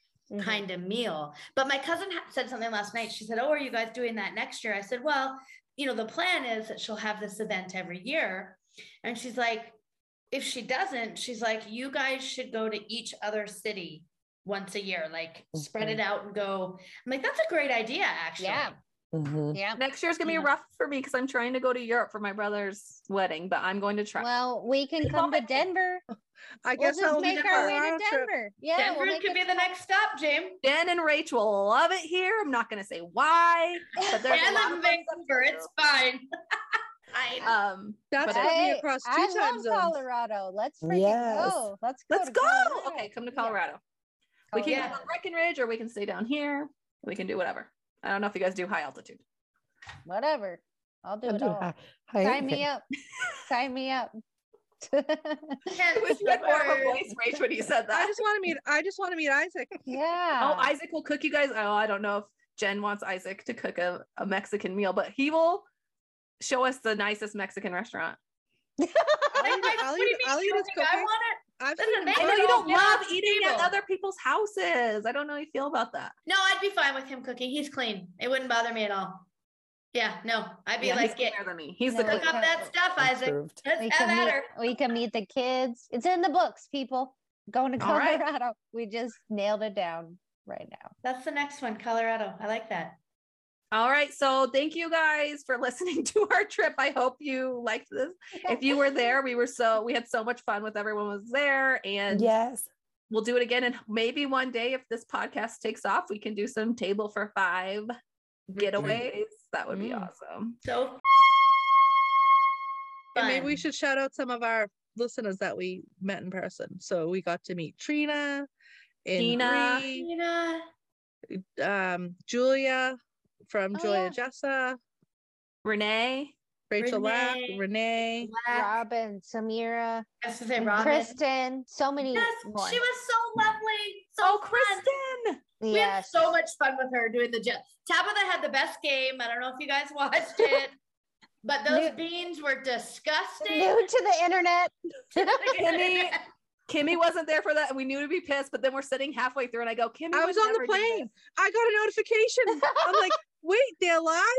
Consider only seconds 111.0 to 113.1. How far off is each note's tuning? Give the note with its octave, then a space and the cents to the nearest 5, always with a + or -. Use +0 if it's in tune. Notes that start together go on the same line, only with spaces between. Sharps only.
C#6 -45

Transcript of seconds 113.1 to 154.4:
And maybe we should shout out some of our listeners that we met in person. So we got to meet Trina, and Tina. Tina, um, Julia from Oh, Julia yeah. Jessa, Renee. Rachel Lack, Renee. Renee. Black, Robin, Samira, I was say Robin. Kristen, so many Yes, more. she was so lovely. So Oh, fun. Kristen. We had so much fun with her doing the jet. Tabitha had the best game. I don't know if you guys watched it, but those New- beans were disgusting. New to the internet. Kimmy, Kimmy wasn't there for that. and We knew to be pissed, but then we're sitting halfway through, and I go, Kimmy. I was on the plane. I got a notification. I'm like, wait, they're live?